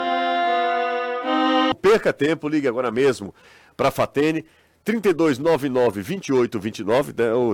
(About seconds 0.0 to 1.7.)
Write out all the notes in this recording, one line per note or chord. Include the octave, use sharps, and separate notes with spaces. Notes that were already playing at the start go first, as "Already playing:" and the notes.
Already playing: C4 F4
B3
C4 D#4